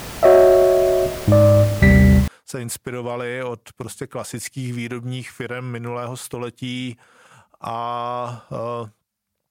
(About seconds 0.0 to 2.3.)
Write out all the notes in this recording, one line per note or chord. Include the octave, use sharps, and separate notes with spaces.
F#4 C#5 D#5 E5
G#2 D5
A1 D#2 C3 G3 B6